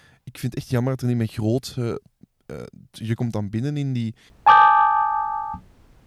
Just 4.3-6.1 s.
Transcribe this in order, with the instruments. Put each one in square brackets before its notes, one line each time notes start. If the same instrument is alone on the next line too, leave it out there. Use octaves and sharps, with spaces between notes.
[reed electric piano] G#5 A5 D6 D#6 G6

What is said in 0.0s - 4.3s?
ik vind het echt jammer dat er niet meer groot... eh, je komt dan binnen in die,